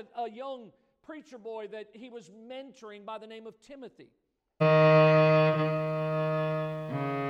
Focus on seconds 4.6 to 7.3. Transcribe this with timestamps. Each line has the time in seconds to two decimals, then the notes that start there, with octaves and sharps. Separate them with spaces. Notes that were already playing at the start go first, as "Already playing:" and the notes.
Already playing: D#3
5.56 D#3
6.90 C#3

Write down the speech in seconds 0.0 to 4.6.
a, a young preacher boy that he was mentoring by the name of Timothy.